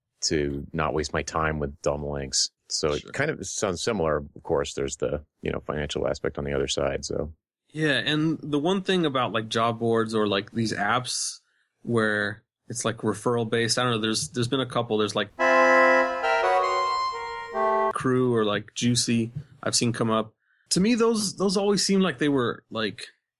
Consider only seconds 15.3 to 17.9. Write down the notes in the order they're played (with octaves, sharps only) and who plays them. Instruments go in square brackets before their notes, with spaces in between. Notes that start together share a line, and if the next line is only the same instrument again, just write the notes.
[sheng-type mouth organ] C4 F4 E5 G#5 B5
A#4 E5 G5 F6
F#4 B4 C#5 F#5 D#6
C6
A#4
A3 G4